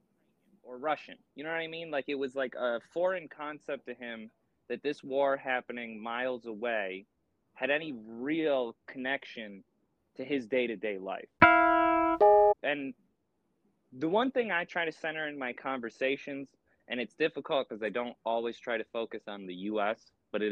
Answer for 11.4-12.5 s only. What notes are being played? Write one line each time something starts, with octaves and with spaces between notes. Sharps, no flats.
E4 F5
G#4 D#5 G#5